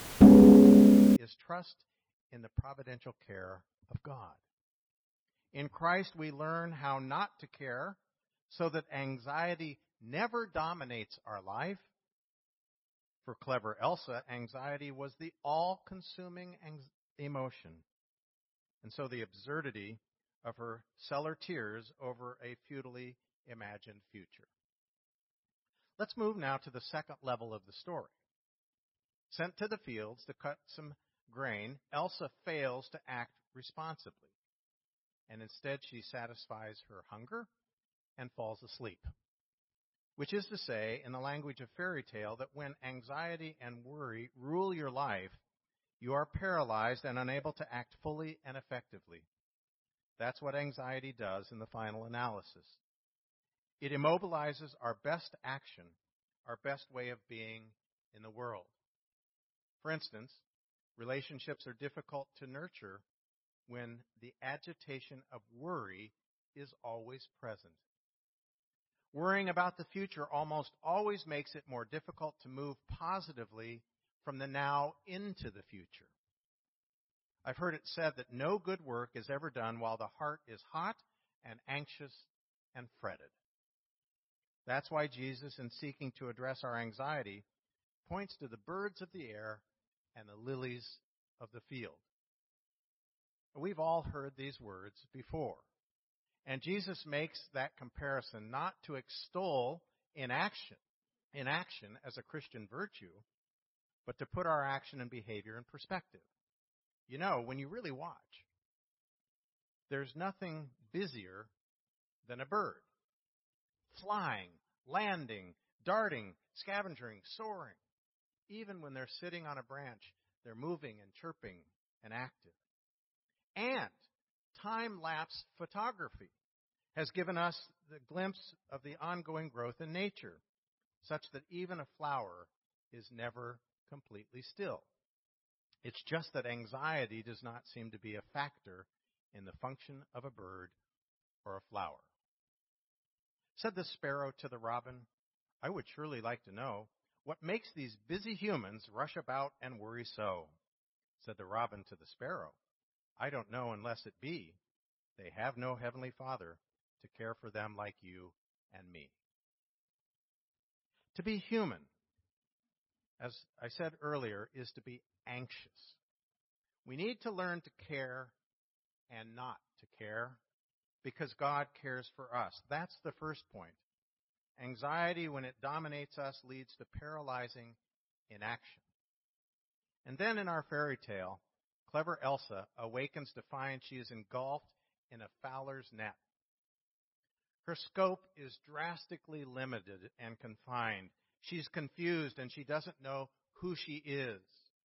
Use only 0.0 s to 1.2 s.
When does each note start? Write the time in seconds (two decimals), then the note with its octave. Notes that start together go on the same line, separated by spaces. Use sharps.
0.21 G3 G#3 B3 C#4